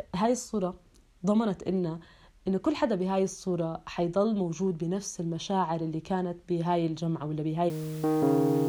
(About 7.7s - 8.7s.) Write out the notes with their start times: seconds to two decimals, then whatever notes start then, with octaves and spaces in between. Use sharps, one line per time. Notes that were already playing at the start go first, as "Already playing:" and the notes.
Already playing: D#3
8.04 D#3
8.22 C#3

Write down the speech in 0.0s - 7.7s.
هاي الصورة ضمنت لنا انه كل حدا بهاي الصورة حيضل موجود بنفس المشاعر اللي كانت بهاي الجمعة ولا بهاي